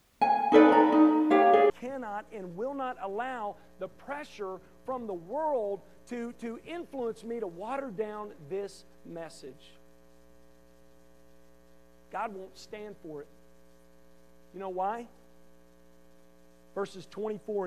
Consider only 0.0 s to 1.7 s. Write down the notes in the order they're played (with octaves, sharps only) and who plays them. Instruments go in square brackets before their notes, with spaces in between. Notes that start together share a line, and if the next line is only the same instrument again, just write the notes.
[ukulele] G#5
D#4 A4 B4 D5
A#5
D#4
G4 C#5 F5
G#4 D5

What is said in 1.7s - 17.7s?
cannot and will not allow the pressure from the world to, to influence me to water down this message. God won't stand for it. You know why? Verses 24